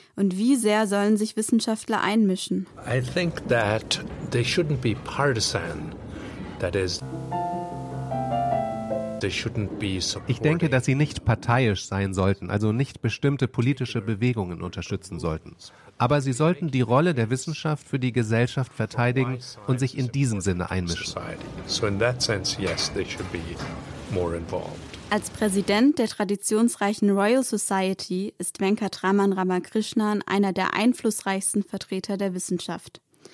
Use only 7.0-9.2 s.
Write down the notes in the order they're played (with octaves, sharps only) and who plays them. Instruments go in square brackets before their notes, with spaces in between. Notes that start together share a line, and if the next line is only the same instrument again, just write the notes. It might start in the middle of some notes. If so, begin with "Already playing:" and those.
Already playing: [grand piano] C2
E3
F3 F5 A5
F3
C2
C2
E2 E5 G5
E2 D5 F5
A2 E5 G5
A2
E3 C5 E5